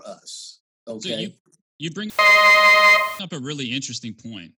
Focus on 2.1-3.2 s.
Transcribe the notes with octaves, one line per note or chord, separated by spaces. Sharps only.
D#5 C6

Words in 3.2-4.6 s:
up a really interesting point.